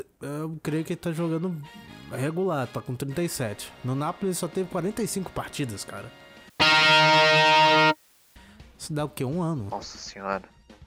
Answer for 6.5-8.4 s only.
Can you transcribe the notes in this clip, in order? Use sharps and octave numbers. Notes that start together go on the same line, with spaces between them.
D#4 A#4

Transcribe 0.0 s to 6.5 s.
Eu creio que ele tá jogando regular, tá com 37. No Napoli ele só teve 45 partidas, cara.